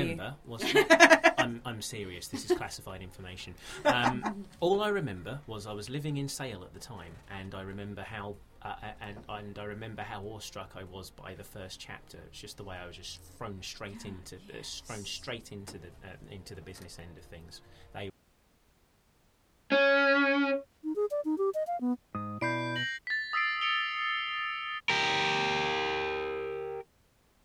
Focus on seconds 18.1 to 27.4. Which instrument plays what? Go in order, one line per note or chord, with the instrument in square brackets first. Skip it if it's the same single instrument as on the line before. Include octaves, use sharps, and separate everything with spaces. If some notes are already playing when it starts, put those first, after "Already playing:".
[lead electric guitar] C#4
[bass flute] D#4
G#4
D5
D#4
G4
D#5
F5
B3
[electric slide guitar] G#2 [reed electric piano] D#6
[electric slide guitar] B2 [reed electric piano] E4 D5 B5 [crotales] G6 C7 D7
[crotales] A#6 F#7
A6 B6
D#6 E6 B6 C7 D7
C#7 D7 F7 G7
[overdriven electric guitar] G4 A#4